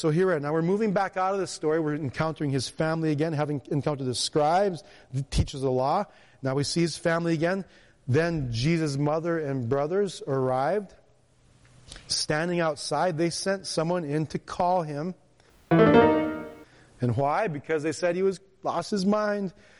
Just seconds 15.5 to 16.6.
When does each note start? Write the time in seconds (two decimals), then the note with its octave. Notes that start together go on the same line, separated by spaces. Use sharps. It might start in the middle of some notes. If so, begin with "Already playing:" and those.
15.71 E3
15.79 A3
15.86 D4
15.94 A#3
16.01 D#4